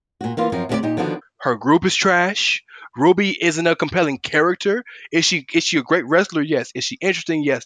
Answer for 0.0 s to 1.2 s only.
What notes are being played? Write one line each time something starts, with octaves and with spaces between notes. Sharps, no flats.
A#2 F#4
E3 A#3 F4
F#2 F3 C4 A#4
D2 C3 D4 E4 G4 D5
A#2 D#4 G4
D3 D#3 F3 B3 D4 F#4